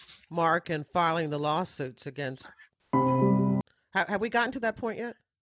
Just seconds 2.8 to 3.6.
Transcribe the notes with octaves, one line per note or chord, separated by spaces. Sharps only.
C3 B5
G3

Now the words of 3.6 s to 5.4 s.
Have, have we gotten to that point yet?